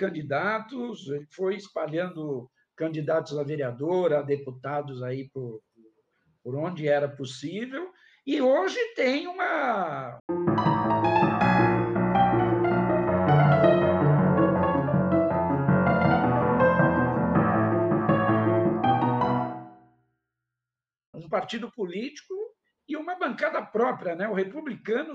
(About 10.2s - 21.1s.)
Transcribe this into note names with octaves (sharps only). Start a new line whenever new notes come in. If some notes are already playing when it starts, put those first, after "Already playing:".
F3
A1
B5
A1 A#5
A2
A#5
F3 G#5
A5
A1
B1 G#5
A#2
F3
B1
B1 G5
A#2
F#5
F3
F5
B1
F3 D#5
F#2
D3 F#5
F5
F#1
E5
F3 D#5
F#2
D3
F#1
E3 C#5
F2
C#5
C#3
D5
F#1
E3 E5
F2
C#3
F#1
F1 F5
E2 F5
F#5
B2
D5
F1
F1 C5
E2
B2
F1
A1
A2
F3
A1
A1 C#5
A2
F3
A1
B2 G5
B2 A#5
C2 B5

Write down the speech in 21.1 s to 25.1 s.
um partido político e uma bancada própria, né? O republicano,